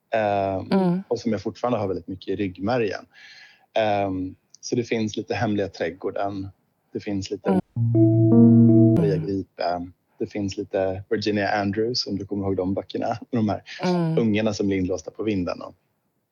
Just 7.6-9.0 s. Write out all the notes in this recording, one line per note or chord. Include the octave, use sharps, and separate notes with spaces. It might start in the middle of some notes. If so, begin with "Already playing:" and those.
A#2
E4
A#2
A#3
A#2
E4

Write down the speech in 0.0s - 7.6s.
Ehm, Mm. och som jag fortfarande har väldigt mycket i ryggmärgen. Ehm, så det finns lite Hemliga trädgården, det finns lite Mm.